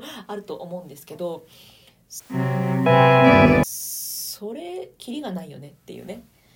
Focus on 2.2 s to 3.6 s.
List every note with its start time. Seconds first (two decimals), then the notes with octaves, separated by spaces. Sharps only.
2.31 C3 F#3
2.86 C3 C4 B4 E5 G#5
3.24 G1 D#2 B3 D5